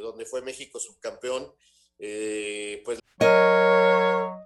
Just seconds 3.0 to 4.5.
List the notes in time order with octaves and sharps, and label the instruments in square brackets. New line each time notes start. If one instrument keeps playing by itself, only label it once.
[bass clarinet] F#3 [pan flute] A#4 [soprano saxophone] C#5 [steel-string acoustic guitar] D#5